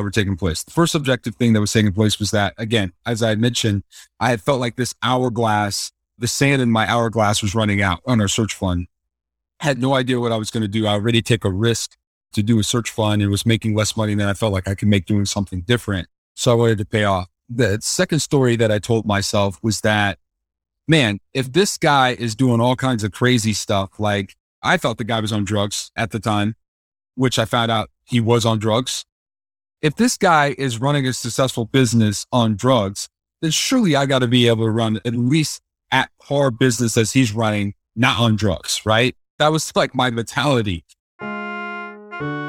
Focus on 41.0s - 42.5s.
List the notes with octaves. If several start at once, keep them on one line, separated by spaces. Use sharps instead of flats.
G#3 F4
F4
D3 F#4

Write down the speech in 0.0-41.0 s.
were taking place. The first subjective thing that was taking place was that, again, as I mentioned, I had felt like this hourglass, the sand in my hourglass was running out on our search fund. had no idea what I was going to do. I already take a risk to do a search fund and was making less money than I felt like I could make doing something different. So I wanted to pay off. The second story that I told myself was that, man, if this guy is doing all kinds of crazy stuff, like I thought the guy was on drugs at the time, which I found out he was on drugs. If this guy is running a successful business on drugs, then surely I got to be able to run at least at par business as he's running, not on drugs, right? That was like my mentality.